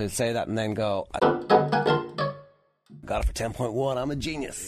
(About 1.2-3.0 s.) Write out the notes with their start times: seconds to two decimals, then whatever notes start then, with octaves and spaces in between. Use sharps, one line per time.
1.22 F2 A#2 B3 C4 D4
1.50 F#2 D3 B3 G#4 D#5
1.72 A#3 F#5 G#5
1.86 A#1 A#4 A5 C6
2.19 C#5 D5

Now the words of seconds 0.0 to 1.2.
who'd say that and then go, I